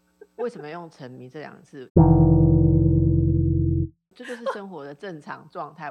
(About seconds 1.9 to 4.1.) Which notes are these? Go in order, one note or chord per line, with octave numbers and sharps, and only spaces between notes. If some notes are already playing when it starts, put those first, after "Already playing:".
F1 E2 D#3 E3